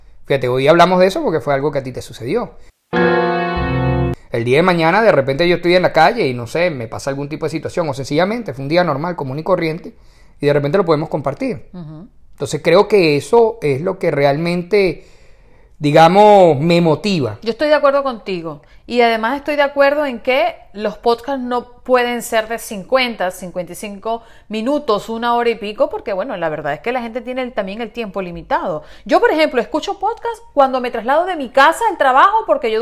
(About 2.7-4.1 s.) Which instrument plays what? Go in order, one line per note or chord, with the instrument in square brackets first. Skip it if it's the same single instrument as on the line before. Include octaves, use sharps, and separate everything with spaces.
[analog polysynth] F3 [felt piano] B3 G#6 [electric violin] F#4 A4
[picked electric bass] C#2 C3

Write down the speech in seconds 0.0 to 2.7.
Fíjate, hoy hablamos de eso porque fue algo que a ti te sucedió.